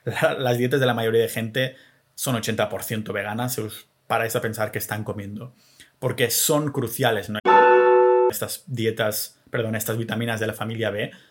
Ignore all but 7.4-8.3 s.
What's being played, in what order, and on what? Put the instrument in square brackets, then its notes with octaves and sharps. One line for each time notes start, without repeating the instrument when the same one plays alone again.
[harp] F#4 B4 A5 E6 F6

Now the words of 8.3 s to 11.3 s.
Estas dietas, perdón, estas vitaminas de la familia B,